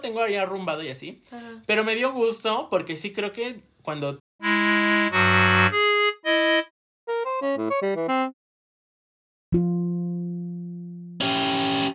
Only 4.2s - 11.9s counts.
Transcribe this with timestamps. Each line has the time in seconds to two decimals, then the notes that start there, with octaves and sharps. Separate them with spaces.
4.42 G#3 E4
5.11 G2 F#3 F#4
5.72 G#4
6.25 E4 D#5
7.08 A#4
7.26 C5
7.42 C#4
7.57 A2
7.70 C#5
7.82 G3
7.96 E3
8.08 C4
9.52 F3 F4
11.21 C#4 G4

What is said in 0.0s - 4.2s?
tengo ahí arrumbado y así. Ajá. Pero me dio gusto porque sí creo que cuando